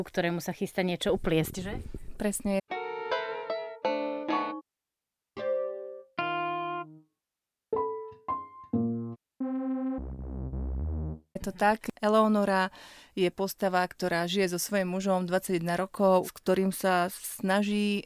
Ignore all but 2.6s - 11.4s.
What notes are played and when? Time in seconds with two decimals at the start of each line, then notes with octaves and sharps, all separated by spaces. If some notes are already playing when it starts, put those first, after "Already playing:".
2.71 F#4 A4 A#4
3.11 B4 C5 E5
3.50 E5
3.85 A3 D4 C5
4.28 D#3 A3 B3 D#4 C#6
5.37 G4 C5 D5
6.19 D#3 F4
7.73 A4 B5
8.28 C6
8.73 A#2
9.40 C4
9.98 C2
10.18 C2
10.52 C2
10.81 D#2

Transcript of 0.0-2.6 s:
ktorému sa chystá niečo upliesť, že? Presne